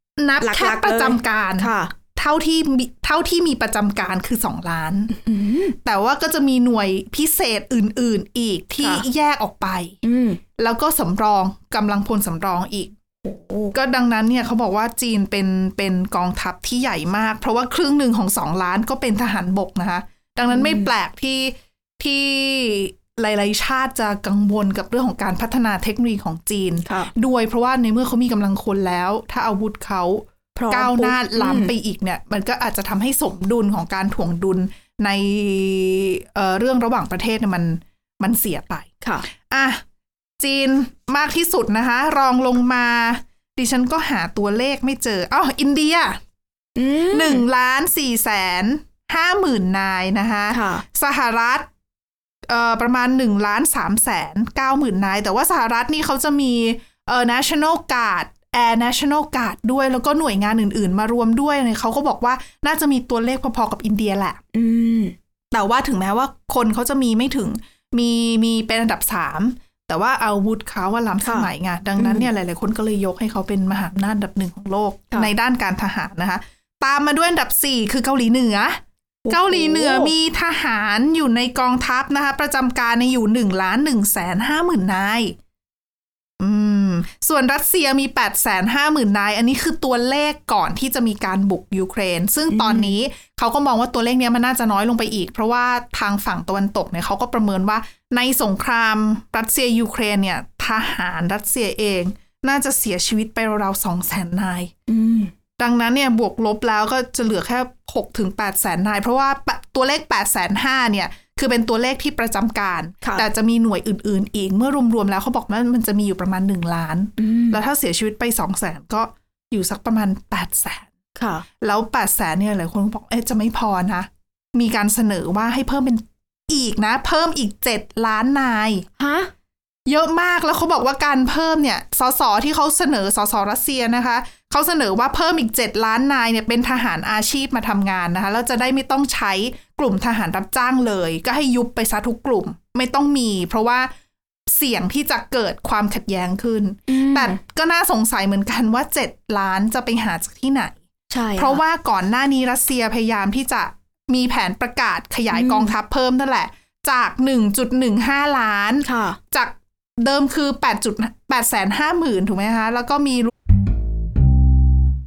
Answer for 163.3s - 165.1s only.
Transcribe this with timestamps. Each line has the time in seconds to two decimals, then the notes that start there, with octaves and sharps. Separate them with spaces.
163.49 G2
163.67 A1
164.16 C2 C4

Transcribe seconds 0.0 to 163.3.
นับหลักๆแค่ประจำการค่ะเท่าที่มีเท่าที่มีประจำการคือสองล้านอืมแต่ว่าก็จะมีหน่วยพิเศษอื่น ๆ อีกที่ค่ะแยกออกไปอืมแล้วก็สำรองกำลังพลสำรองอีกโอ้ก็ดังนั้นเนี่ยเขาบอกว่าจีนเป็นเป็นกองทัพที่ใหญ่มาก เพราะว่าครึ่งหนึ่งของสองล้านก็เป็นทหารบกนะคะดังนั้นไม่แปลกที่ที่หลาย ๆ ชาติจะกังวลกับเรื่องของการพัฒนาเทคโนโลยีของจีนค่ะด้วยเพราะว่าในเมื่อเขามีกำลังคนแล้ว ถ้าอาวุธเขาพร้อมก้าวหน้าปุ๊บล้ำไปอืมอีกเนี่ย มันก็อาจจะทำให้สมดุลของการถ่วงดุลในเอ่อเรื่องระหว่างประเทศเนี่ยมันมันเสียไปค่ะอะจีนมากที่สุดนะคะ รองลงมาดิฉันก็หาตัวเลขไม่เจออ้าวอินเดียอืมหนึ่งล้านสี่แสนห้าหมื่นนายนะคะค่ะสหรัฐเอ่อประมาณหนึ่งล้านสามแสนเก้าหมื่นนาย แต่ว่าสหรัฐนี่เขาจะมี เอ่อ national guard air national guard ด้วยแล้วก็หน่วยงานอื่น ๆ มารวมด้วยเนี่ยเขาก็บอกว่า น่าจะมีตัวเลขพอๆกับอินเดียแหละ อืมแต่ว่าถึงแม้ว่าคนเขาจะมีไม่ถึงมีมีเป็นอันดับสามแต่ว่าอาวุธเขาว่าล้ำสมัยไงดังนั้นเนี่ยหลาย ๆ คนก็เลยยกให้เขาเป็นมหาอำนาจอันดับหนึ่งของโลกค่ะในด้านการทหารนะคะตามมาด้วยอันดับสี่คือเกาหลีเหนือโอ้โหเกาหลีเหนือมีทหารอยู่ในกองทัพนะคะ ประจำการในอยู่หนึ่งล้านหนึ่งแสนห้าหมื่นนายอืมส่วนรัสเซียมีแปดแสนห้าหมื่นนาย อันนี้คือตัวเลขก่อนที่จะมีการบุกยูเครน ซึ่งตอนนี้เขาก็มองว่าตัวเลขเนี้ยมันน่าจะน้อยลงไปอีก เพราะว่าทางฝั่งตะวันตกเนี่ยเขาก็ประเมินว่าในสงครามรัสเซียยูเครนเนี่ยทหารรัสเซียเองน่าจะเสียชีวิตไปราวๆสองแสนนาย ดังนั้นเนี่ยบวกลบแล้วก็จะเหลือแค่6ถึง8แสนนาย เพราะว่า ตัวเลข8แสนห้าเนี่ยคือเป็นตัวเลขที่ประจำการค่ะแต่จะมีหน่วยอื่น ๆ อีก เมื่อรวม ๆ แล้วเขาบอกว่ามันจะมีอยู่ประมาณ1ล้านอืมแล้วถ้าเสียชีวิตไป2 0 0แสนก็ อยู่สักประมาณ8แสน ค่ะ แล้ว8แสนเนี่ยหลายคนก็บอกเอ๊ะจะไม่พอนะ มีการเสนอว่าให้เพิ่มเป็น อีกนะ เพิ่มอีก7ล้านนาย ฮะเยอะมากแล้วเขาบอกว่าการเพิ่มเนี่ยสสที่เขาเสนอสสรัสเซียนะคะ เขาเสนอว่าเพิ่มอีก 7 ล้านนายเนี่ยเป็นทหารอาชีพมาทำงานนะคะแล้วจะได้ไม่ต้องใช้ กลุ่มทหารรับจ้างเลย ก็ให้ยุบไปซะทุกกลุ่มไม่ต้องมี เพราะว่าเสี่ยงที่จะเกิดความขัดแย้งขึ้นแต่ ก็น่าสงสัยเหมือนกันว่า 7 ล้านจะไปหาจากที่ไหน ใช่เพราะว่าก่อนหน้านี้รัสเซียพยายามที่จะมีแผนประกาศขยายกองทัพเพิ่มนั่นแหละจาก 1.15 ล้านค่ะจาก เดิมคือ 8 8แสนห้าหมื่นถูกไหมคะ แล้วก็มี